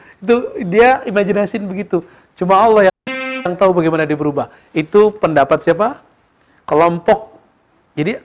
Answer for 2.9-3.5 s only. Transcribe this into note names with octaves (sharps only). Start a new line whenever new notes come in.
C4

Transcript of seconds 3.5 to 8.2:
yang tahu bagaimana dia berubah. Itu pendapat siapa? Kelompok. Jadi